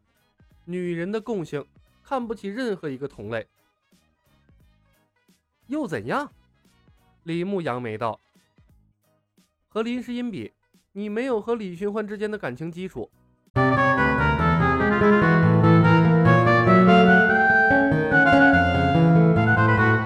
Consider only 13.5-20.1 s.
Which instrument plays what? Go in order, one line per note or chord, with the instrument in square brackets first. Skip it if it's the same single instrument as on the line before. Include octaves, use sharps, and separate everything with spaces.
[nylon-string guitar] C3 [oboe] D5
[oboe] D5
[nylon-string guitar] C3 [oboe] C#5
[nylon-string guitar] D2 [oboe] B4
[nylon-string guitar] D2 [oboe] A#4
[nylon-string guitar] E2 [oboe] A4
[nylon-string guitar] C3 [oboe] G#4
[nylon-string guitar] G#3 [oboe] G4
[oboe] F4
[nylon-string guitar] G#3 [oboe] E4
[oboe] F4
[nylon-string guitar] E3 [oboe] F#4
[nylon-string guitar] A2
[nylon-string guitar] E3 [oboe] A4
[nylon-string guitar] E3 [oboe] A#4
[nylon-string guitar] A#3
[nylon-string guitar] A#2 [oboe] C#5
[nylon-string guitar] A#3 [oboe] D5
[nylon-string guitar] F#3 [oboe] E5
[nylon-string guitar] A3 [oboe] F5
[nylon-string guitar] A3 [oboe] F#5
[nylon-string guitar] A3 [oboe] G5
[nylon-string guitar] A3
C#4
D#3
[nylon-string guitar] C#4 [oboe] F#5
[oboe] F5
[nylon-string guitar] C#4
[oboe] F#5
[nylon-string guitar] F2 [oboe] F5
[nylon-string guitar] C#3
E3
A3
[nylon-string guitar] A2 [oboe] F5
[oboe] F#5
[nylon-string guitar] A2 [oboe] C5
[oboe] B4
[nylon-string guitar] A2 [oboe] F#4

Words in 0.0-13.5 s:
女人的共性，看不起任何一个同类。又怎样？李牧扬眉道：“和林诗音比。”你没有和李寻欢之间的感情基础，